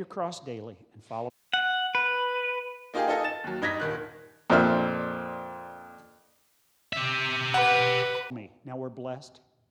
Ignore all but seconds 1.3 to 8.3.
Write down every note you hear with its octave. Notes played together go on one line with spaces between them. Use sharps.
F#5
B4
A#3 D#4 F4 G4 G#4
D#4 F4 A4 D#5 G#5
A6 E7
D#2 F#3
G2 D#4 G#6 A#6 B6
D#1 D#3 F#6
F2 A#2 D4 C5 E5 F6
G4 E5
B4 F#5